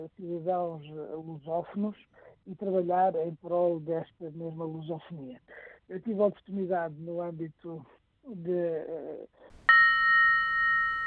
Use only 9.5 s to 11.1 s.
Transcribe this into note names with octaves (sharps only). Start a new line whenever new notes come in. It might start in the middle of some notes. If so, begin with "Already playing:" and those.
E6 A#6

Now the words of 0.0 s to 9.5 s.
cidadãos lusófonos e trabalhar em prol desta mesma lusofonia. Eu tive a oportunidade, no âmbito de,